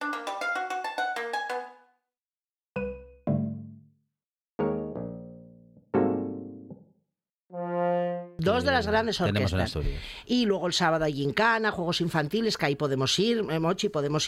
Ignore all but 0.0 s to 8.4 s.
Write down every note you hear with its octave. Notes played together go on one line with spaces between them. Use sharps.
D4
A#3
G3
F5
F#4
F#4
A5
F#5
A#3
G#5
B3
C2 B4 D#7
G#2 D3 G3 A3
D#2 G#3 A#4 C#5
A#1
G#2 C3 G3 A#3 F#4 A4
F3